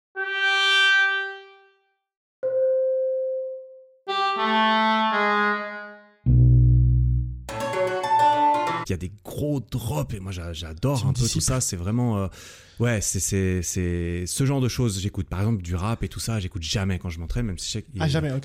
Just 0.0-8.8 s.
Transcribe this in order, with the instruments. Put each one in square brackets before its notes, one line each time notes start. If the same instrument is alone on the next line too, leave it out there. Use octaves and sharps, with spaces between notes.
[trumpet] G4
[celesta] C5
[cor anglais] G4
A3
G#3
[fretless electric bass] B1
[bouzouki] A2
C#5
F#3
F#4
A5
D4
A3
F4
E3